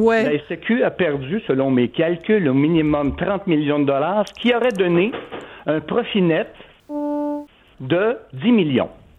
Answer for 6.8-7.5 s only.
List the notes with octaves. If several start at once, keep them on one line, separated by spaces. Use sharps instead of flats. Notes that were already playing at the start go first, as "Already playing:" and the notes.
D4